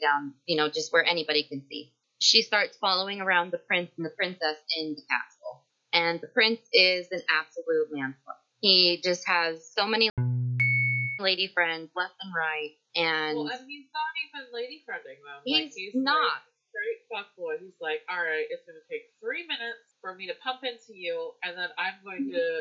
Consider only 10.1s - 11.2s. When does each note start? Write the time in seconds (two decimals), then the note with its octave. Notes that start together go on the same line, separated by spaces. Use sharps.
10.18 B2
10.60 C#7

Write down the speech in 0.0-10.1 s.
down, you know, just where anybody can see. She starts following around the prince and the princess in the castle. And the prince is an absolute manslaughter. He just has so many